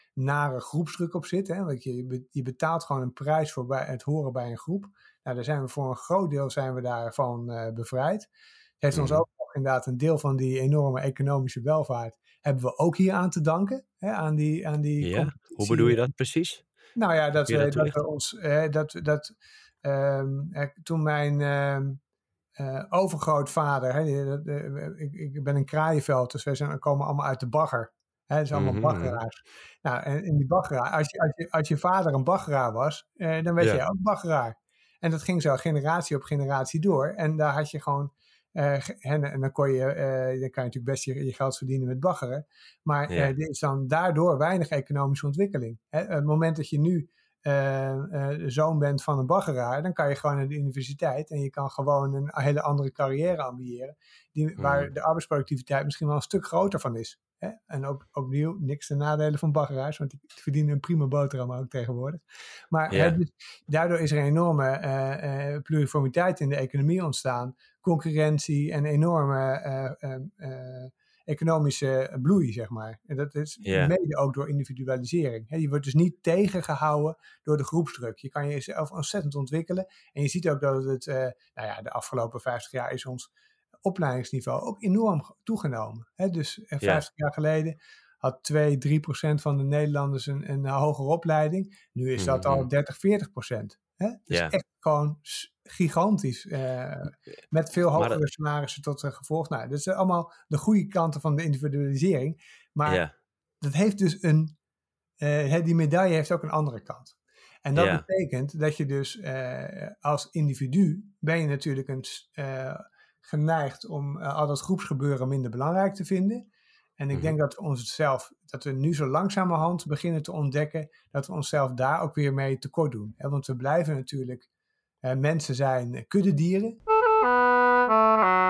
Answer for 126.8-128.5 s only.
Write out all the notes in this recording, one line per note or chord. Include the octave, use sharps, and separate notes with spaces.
A4
B4
A4
B3
A3
A3
F#3